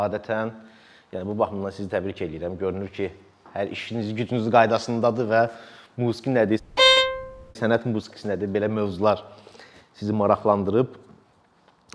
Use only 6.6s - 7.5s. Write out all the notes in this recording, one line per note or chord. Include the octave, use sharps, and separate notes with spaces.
C5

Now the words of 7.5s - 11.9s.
sənət musiqisi nədir belə mövzular sizi maraqlandırıb.